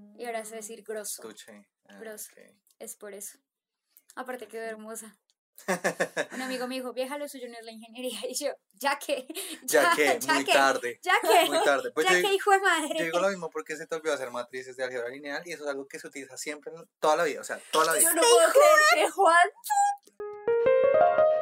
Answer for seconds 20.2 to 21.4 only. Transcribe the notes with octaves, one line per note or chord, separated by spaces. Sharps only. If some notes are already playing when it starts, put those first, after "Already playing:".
Already playing: G#4
A#4
C5
C#5
D#5
F5
D#5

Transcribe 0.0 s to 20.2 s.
Y ahora sé decir grosso, Tuche. Ah, Grosso. es por eso. Aparte quedó hermosa. Un amigo me dijo, vieja, lo suyo no es la ingeniería. Y yo, ya que, Ya que, muy que, tarde. Ya que, Muy tarde. Pues ya yo, que hijo de yo madre. digo lo mismo porque se te olvidó hacer matrices de álgebra lineal y eso es algo que se utiliza siempre, toda la vida. O sea, toda la vida. Yo no puedo creer que Juan